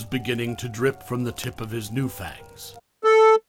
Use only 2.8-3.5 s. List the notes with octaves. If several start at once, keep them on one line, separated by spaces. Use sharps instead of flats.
A4